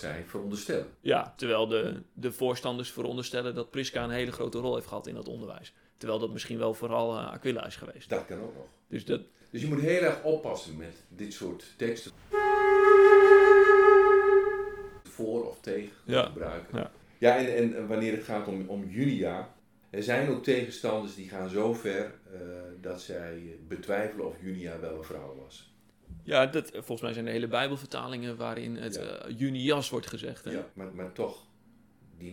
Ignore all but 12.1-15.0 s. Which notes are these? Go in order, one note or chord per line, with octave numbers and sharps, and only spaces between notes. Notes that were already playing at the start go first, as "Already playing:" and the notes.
G4 G#4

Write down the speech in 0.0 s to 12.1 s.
zij veronderstellen. Ja, terwijl de, de voorstanders veronderstellen dat Priska een hele grote rol heeft gehad in dat onderwijs. Terwijl dat misschien wel vooral uh, Aquila is geweest. Dat kan ook nog. Dus, dat... dus je moet heel erg oppassen met dit soort teksten